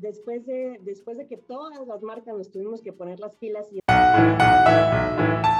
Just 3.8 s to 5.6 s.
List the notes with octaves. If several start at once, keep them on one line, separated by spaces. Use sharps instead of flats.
B1 F#5
A2 E3
B1 F#5
A2 E3 E5
B1
A2 E3
A5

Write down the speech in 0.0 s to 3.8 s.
Después de, después de que todas las marcas nos tuvimos que poner las pilas y